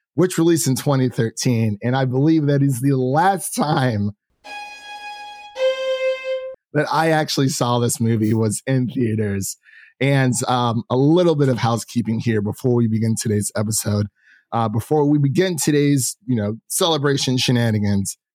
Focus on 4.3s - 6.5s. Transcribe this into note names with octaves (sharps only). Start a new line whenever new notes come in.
G#5
C5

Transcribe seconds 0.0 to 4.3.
which released in 2013. And I believe that is the last time